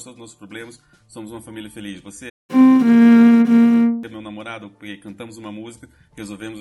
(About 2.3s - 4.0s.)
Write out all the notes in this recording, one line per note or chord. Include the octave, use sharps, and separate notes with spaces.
C4
A#3
A#3